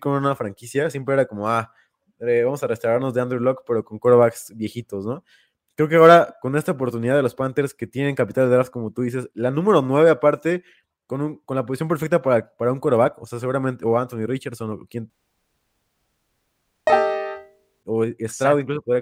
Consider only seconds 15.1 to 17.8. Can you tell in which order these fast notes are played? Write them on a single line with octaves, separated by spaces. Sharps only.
D#5 A4 G4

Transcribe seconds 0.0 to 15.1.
con una franquicia. Siempre era como, ah, eh, vamos a restaurarnos de Andrew Locke, pero con quarterbacks viejitos, ¿no? Creo que ahora, con esta oportunidad de los Panthers que tienen capital de draft, como tú dices, la número 9 aparte, con, con, la posición perfecta para, para, un quarterback, o sea, seguramente, o Anthony Richardson, o, quien,